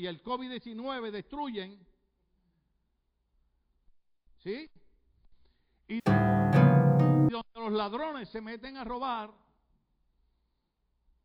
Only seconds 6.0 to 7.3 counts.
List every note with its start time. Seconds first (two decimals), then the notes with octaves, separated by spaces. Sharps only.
6.06 D2 A2 G3 D4
6.53 C#3 F3 G3 A#3 B3
6.99 D#4